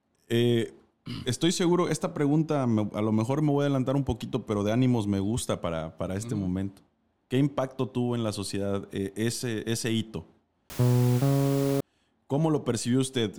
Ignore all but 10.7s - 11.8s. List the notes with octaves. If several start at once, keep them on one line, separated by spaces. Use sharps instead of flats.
B2
C#3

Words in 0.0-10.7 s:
Eh, estoy seguro, esta pregunta me- a lo mejor me voy a adelantar un poquito, pero de ánimos me gusta para, para este momento. ¿Qué impacto tuvo en la sociedad eh, ese, ese hito?